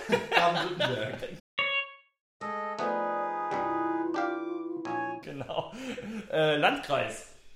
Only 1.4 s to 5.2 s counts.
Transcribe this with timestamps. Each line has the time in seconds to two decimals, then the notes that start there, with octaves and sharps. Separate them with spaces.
1.59 C#5
2.41 G#3 A4 D#5
2.79 F3 A3 B3 D#4 G#4 B4 D5
3.51 C2 G2 E3 G3 F4
4.14 D4 G4 F5 D6
4.85 A#1 C#5 G#5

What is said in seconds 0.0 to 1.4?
Baden-Württemberg.